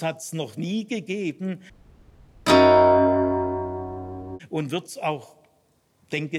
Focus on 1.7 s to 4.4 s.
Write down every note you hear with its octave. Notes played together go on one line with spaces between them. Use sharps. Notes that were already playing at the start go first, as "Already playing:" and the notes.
F#2 D#4 E4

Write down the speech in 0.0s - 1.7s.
hat es noch nie gegeben